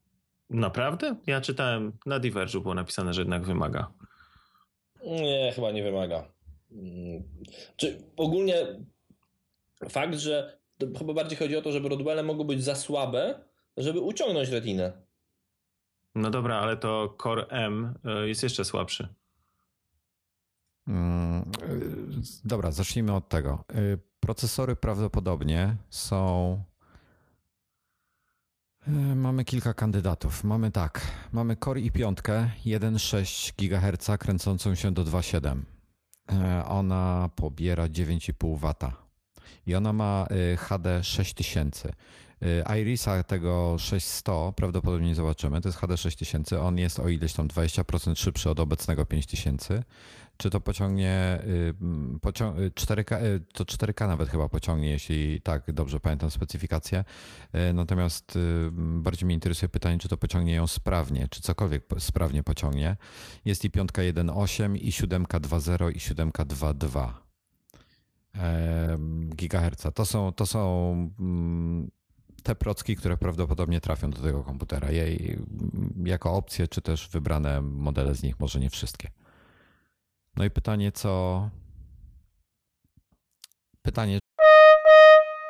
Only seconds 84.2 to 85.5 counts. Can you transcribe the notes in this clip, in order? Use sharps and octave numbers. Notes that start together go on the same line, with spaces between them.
D#5
D#5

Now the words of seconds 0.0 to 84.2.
Naprawdę? Ja czytałem, na Diverge'u było napisane, że jednak wymaga. Nie, chyba nie wymaga. Mm. Czy ogólnie fakt, że chyba bardziej chodzi o to, żeby Rodwelle mogły być za słabe, żeby uciągnąć retinę. No dobra, ale to Core M e, jest jeszcze słabszy. Mm, e, dobra, zacznijmy od tego. E, procesory prawdopodobnie są mamy kilka kandydatów. Mamy tak, mamy Core i 5 1,6 GHz kręcącą się do 2,7. E, ona pobiera 9,5 W i ona ma e, HD 6000. Irisa tego 600 prawdopodobnie zobaczymy. To jest HD 6000. On jest o ileś tam 20% szybszy od obecnego 5000. Czy to pociągnie, 4K, y, y, to 4K nawet chyba pociągnie, jeśli tak dobrze pamiętam specyfikację. Y, natomiast bardziej mnie interesuje pytanie, czy to pociągnie ją sprawnie, czy cokolwiek sprawnie pociągnie. Jest i 5 1.8 i 7 2.0 i 7 2.2 gigaherca. To są, to są mm, te procki, które prawdopodobnie trafią do tego komputera. Jej, jako opcje, czy też wybrane modele z nich, może nie wszystkie. No i pytanie, co. Pytanie,